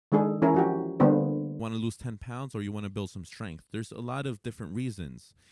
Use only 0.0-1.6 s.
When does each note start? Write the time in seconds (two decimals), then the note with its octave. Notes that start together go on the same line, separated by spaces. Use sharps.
0.12 D#3 G#3 D4 G#4 A4
0.42 E3 C#4 E4 A#4
0.54 F3 F#4 G4
1.00 D3 G3 A#3 B3 D4 C5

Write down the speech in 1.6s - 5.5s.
want to lose 10 pounds or you want to build some strength. There's a lot of different reasons.